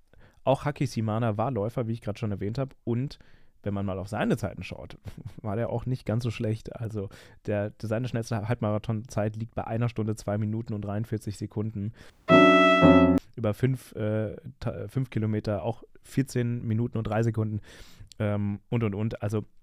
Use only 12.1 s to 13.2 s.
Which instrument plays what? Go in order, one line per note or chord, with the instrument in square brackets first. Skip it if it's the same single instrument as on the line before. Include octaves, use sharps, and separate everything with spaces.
[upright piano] F#3 C#4 D4 [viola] E5
[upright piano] F2 F#3 C#4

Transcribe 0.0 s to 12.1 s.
auch Haki Simana war Läufer, wie ich gerade schon erwähnt habe, und wenn man mal auf seine Zeiten schaut, war der auch nicht ganz so schlecht. Also der, seine schnellste Halbmarathonzeit liegt bei einer Stunde, zwei Minuten und 43 Sekunden.